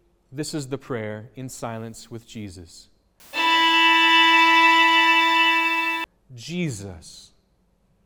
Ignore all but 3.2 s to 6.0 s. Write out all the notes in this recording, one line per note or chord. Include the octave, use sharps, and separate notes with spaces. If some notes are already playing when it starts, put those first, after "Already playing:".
E4 A5